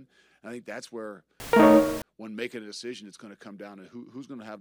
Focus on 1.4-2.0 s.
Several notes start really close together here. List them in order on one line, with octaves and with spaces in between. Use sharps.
A#4 A3 D#4 C#5